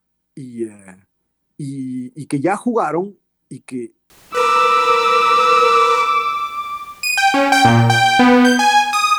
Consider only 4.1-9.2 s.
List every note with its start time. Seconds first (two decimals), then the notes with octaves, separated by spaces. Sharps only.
4.34 A#4 B4 D6 E6
7.03 D#7
7.17 G5
7.34 C#4
7.52 G5
7.65 A#2
7.90 G5
8.19 B3
8.45 G6
8.59 G#5
8.93 D#6